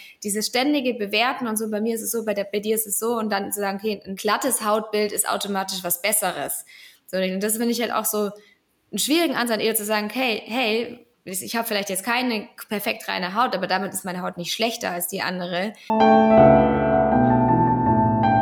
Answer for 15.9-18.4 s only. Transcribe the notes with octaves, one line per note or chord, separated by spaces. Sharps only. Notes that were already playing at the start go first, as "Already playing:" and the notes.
Already playing: A3 A5
A3 G5
E5
C#2 F#5
E5
A3 E5
F#5
B1 G5
A5
E3 A5
A5
A2 A5
G5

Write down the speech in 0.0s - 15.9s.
dieses ständige Bewerten und so, bei mir ist es so, bei, der, bei dir ist es so und dann zu sagen, okay, ein glattes Hautbild ist automatisch was Besseres. So, und das finde ich halt auch so einen schwierigen Ansatz, eher zu sagen, hey, hey, ich habe vielleicht jetzt keine perfekt reine Haut, aber damit ist meine Haut nicht schlechter als die andere,